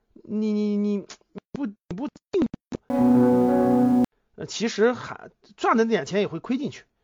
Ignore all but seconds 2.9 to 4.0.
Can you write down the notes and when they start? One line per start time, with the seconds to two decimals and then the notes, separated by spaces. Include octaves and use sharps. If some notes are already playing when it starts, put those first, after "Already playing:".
Already playing: B3 C#4
2.98 B2
3.15 B2
3.31 F#3
3.48 C#4
3.64 B2
3.81 B2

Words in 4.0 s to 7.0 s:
其实还赚的那点钱也会亏进去，